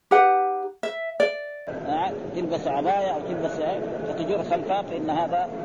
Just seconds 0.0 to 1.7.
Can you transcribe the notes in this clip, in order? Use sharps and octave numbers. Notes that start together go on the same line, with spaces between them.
D#4 G4 B4 F#5
E5
D5